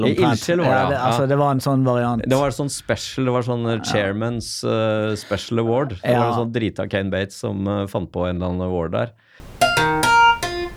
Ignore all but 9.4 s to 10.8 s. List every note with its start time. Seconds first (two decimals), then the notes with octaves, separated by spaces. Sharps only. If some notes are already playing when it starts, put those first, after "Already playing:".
9.61 F5
9.77 D#3
10.03 A#4
10.43 F4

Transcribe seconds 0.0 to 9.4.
omtrent. Ildsjel var det, ja, ja. altså, det var en sånn variant. Det var sånn special, det var sånn Chairman's eh, Special Award. Det Ja. var en sånn drita Ken Bates som fant på en eller annen award der.